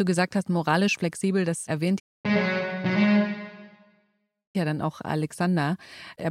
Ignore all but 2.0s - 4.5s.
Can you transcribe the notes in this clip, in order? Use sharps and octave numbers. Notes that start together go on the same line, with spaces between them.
G#3
F#3
F#3
G#3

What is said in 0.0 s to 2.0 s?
du gesagt hast, moralisch flexibel, das erwähnt